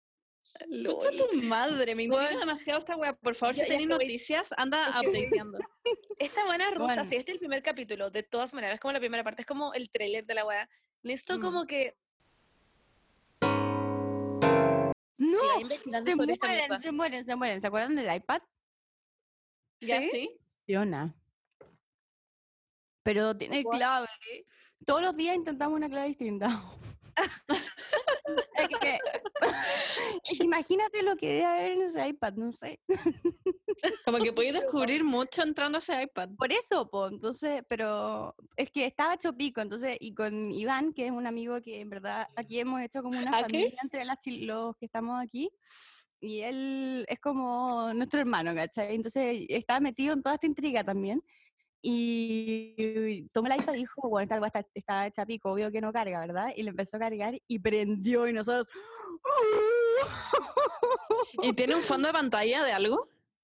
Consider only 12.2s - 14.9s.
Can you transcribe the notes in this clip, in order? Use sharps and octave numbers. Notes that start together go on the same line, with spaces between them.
G#2 B3 C#4 B5
F#2 C#3 E3 C4 A5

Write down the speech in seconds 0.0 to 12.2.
Escucha tu madre, me intriga Bueno. demasiado esta weá. Por favor, Ya- si tenéis noticias, anda updateando. Esta buena rusa, Bueno. si este es el primer capítulo, de todas maneras, es como la primera parte, es como el trailer de la wea. Necesito Mm. como que